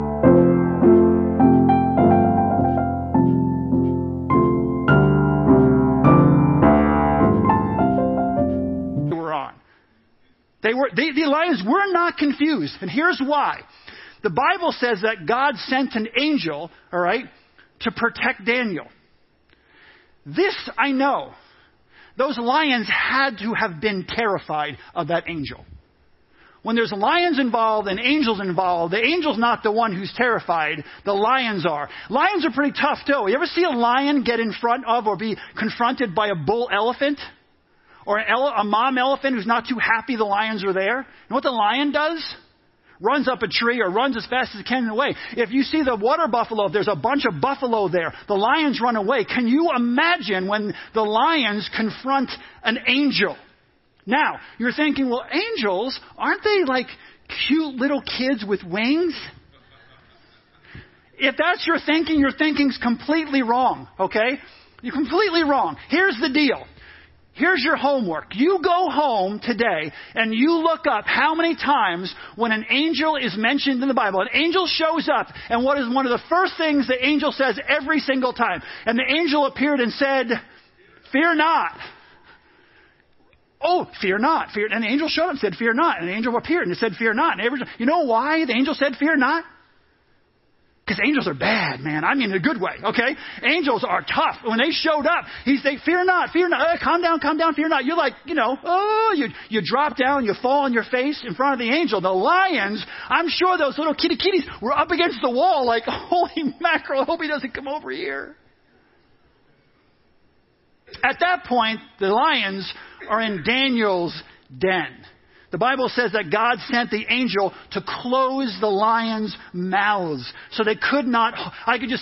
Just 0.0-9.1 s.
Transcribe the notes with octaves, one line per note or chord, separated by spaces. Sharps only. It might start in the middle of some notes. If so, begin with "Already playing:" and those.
Already playing: D2 A3
F1 F2 F3 C5
F2 F3 A3
F2 C3 A3 G5
G5
G1 F2 F3 A3 F5
G5
F5
G5
F5
F1 F2 F3
G5
F5
F1 F2 C3 G3 A5
F2 C3 F3
D2 C3 F3 A3 C6
D2 D3 G3 F6
D2 C3 G3
F1 F2 D3 D6
D2 D3 A3
A1 G2 F3 A3 C6
C6
A5
C2 C3 G3 F5
C5
F5
F1 F2 C3 G3 D5
D3